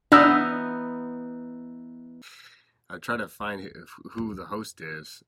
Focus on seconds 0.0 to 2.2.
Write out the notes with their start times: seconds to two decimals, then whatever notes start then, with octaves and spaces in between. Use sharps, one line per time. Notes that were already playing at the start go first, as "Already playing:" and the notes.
0.12 E3 B3 D4 D#4 E6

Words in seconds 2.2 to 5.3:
I'm trying to find who the host is.